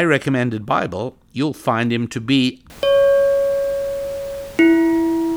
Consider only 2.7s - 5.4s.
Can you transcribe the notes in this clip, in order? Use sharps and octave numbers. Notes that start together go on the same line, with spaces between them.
C#5
E4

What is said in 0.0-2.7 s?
recommended Bible, you'll find him to be